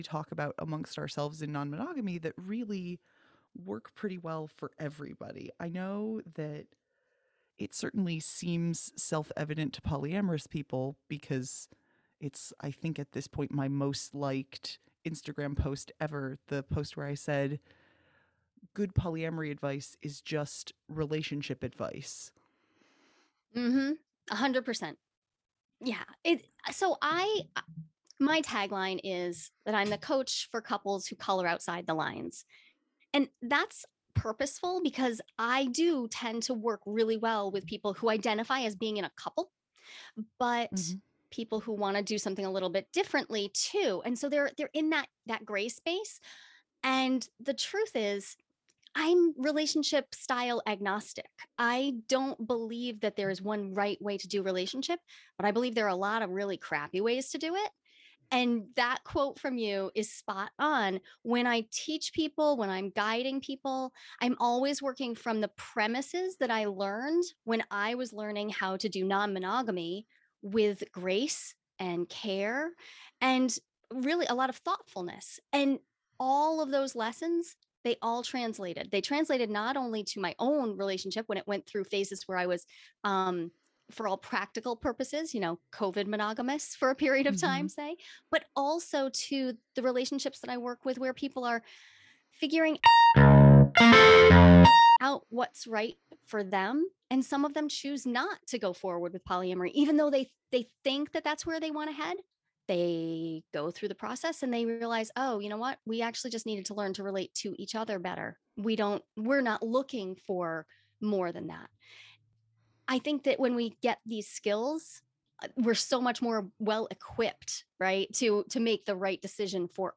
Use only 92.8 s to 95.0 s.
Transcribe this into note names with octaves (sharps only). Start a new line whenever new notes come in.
A#5
C#2
A#3 F5
A4 C5
F2
A#5